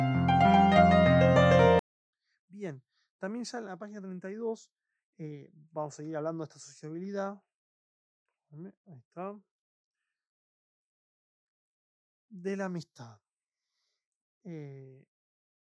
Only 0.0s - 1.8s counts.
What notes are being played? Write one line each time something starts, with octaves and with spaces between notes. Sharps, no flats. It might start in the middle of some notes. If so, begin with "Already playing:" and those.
Already playing: C3 F5
F2
G5
G3 F5
G5
D#5
F2 F5
D#5
C3 D#5
C5
F2 D5
C5
A#4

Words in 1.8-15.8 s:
Bien, también ya en la página 32 eh, vamos a seguir hablando de esta sociabilidad. Ahí está. De la amistad. Eh,